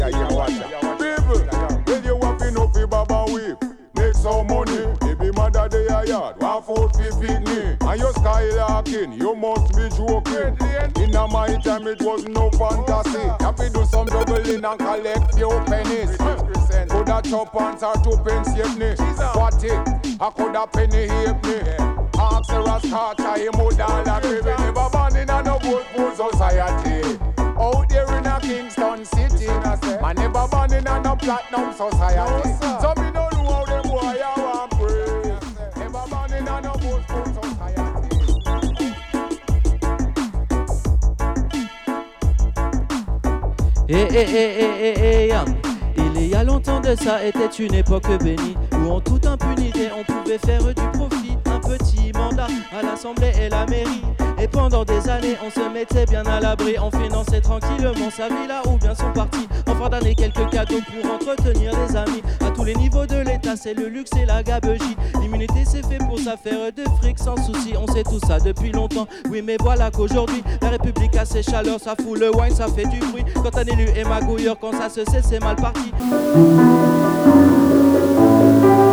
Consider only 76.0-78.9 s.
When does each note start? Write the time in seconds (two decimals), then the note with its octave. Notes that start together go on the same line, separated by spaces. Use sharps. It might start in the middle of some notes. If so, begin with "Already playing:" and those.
Already playing: B3
76.12 D4
76.34 E3
76.58 B3
76.80 D4
77.03 D4
77.25 F#2
77.49 F#2
77.71 C#4
77.94 C#4
78.17 A2
78.41 C#4
78.63 G4